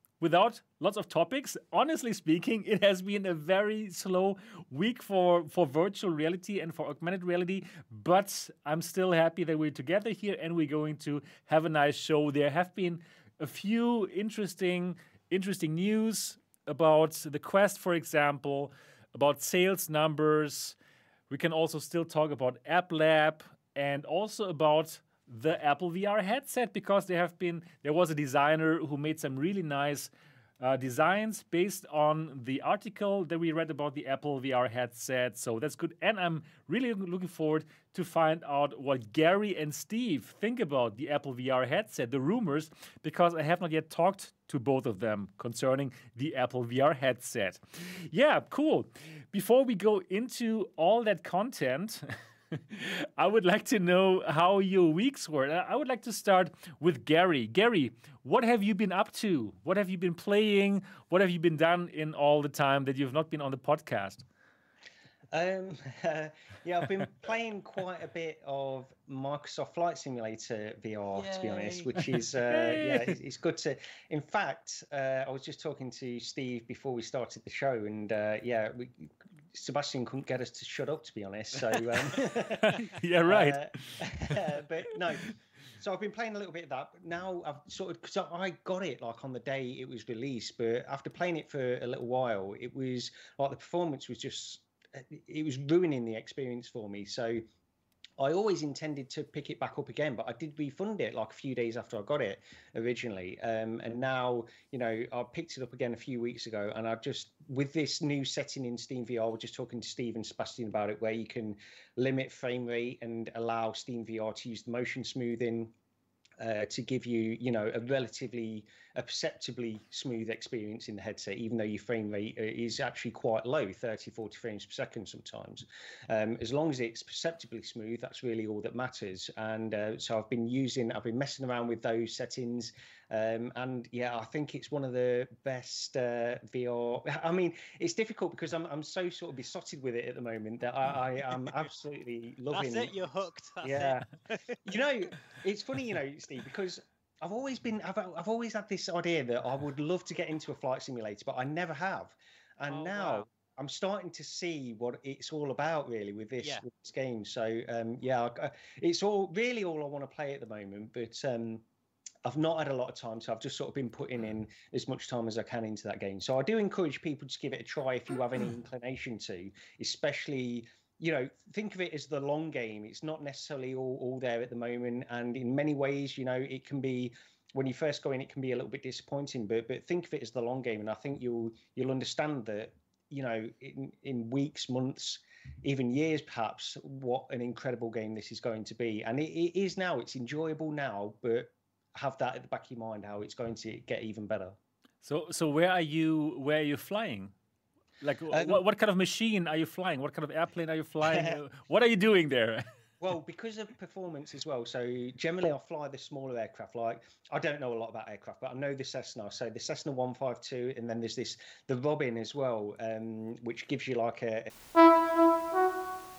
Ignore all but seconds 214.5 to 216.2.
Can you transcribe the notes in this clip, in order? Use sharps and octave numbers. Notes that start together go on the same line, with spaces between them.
E4
E4
F#4